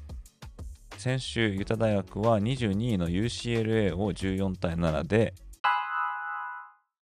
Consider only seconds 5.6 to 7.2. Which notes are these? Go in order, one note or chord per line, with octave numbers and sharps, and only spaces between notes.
G#5 B5 C6 D#6 E6 F#6